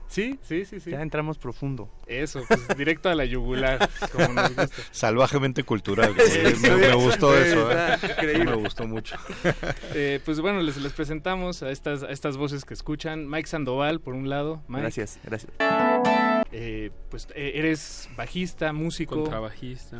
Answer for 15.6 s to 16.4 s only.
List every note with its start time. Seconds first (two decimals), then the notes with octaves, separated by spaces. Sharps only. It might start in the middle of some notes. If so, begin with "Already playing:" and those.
Already playing: C#4 D4 A4 E5
15.70 A3
15.79 B3
16.05 A3 D4 A4 E5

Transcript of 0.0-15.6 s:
Sí, sí, sí, sí. Ya entramos profundo. Eso, pues directo a la yugular, como nos gusta. Salvajemente cultural. Sí, me, gustó eso, ¿eh? increíble. Me gustó mucho. Eh, pues bueno, les, les presentamos a estas, a estas voces que escuchan. Mike Sandoval, por un lado. Mike, Gracias, gracias.